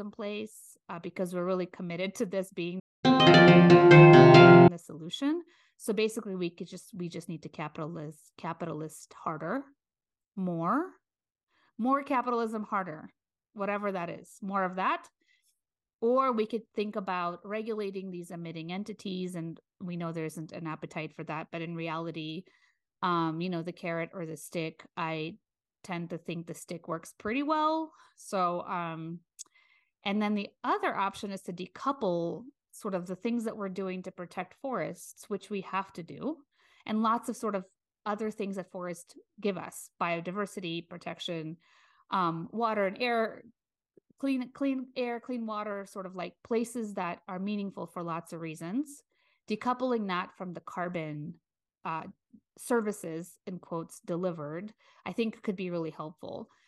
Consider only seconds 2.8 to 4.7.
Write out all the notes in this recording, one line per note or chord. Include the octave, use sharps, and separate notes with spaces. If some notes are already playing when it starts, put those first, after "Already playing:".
C4
D#5
F3
D5
F3
F3
D#3 C5
C3
F3 F5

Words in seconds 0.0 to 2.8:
in place uh, because we're really committed to this being